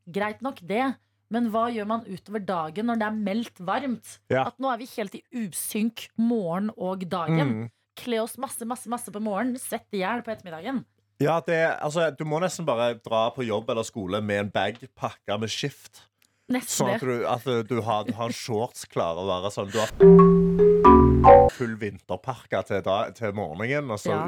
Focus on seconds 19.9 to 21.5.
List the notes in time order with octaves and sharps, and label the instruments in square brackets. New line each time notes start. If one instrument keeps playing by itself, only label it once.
[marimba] F3 G4
C#6
G#4
D2 A#3 C#4 F#4 B5 D6
C3
B4 C#5 F#5 G5 A5 C6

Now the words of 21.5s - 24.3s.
full vinterparka til, til morgenen, og så Ja.